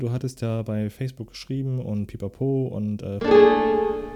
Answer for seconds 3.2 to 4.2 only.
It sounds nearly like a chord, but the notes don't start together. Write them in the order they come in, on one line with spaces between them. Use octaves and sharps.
A#3 D4 A4 G#4 A3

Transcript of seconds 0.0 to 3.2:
du hattest ja bei Facebook geschrieben und pipapo und äh,